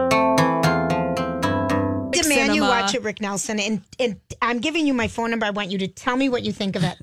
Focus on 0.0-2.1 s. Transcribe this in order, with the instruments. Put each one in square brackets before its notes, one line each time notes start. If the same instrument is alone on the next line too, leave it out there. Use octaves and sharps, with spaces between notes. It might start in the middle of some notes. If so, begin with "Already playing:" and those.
Already playing: [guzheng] F2 C4
A3
E3
E2 F4
F3
C4
G2 E4
G2